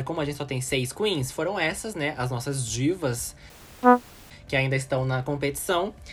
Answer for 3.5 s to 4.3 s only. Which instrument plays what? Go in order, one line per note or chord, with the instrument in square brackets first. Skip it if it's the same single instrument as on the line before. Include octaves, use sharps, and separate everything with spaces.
[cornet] B3